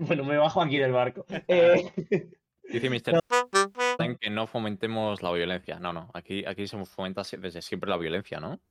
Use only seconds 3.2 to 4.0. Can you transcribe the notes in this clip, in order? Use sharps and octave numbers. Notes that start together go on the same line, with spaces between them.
B3
G3
B3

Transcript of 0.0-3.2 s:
Bueno, me bajo aquí del barco. Eh, Dice Mr.